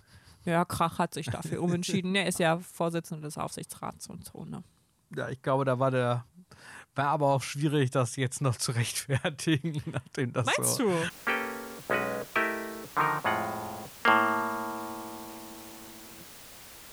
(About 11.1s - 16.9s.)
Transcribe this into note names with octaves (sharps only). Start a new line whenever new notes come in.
A#3 C#4 G4 A4 B4 G5
B1 G#3 C#4 F#4 B4
A3 E4 G4 A#4 D#5 E5
D3 D#3 F3 D#4 A#4
F2 A2 G#3 F4 F#5
A2 A#3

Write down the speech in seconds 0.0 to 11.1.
Ja, Krach hat sich dafür umentschieden. Er ist ja Vorsitzender des Aufsichtsrats und so, ne? Ja, ich glaube, da war der. War aber auch schwierig, das jetzt noch zu rechtfertigen, nachdem das Meinst so du?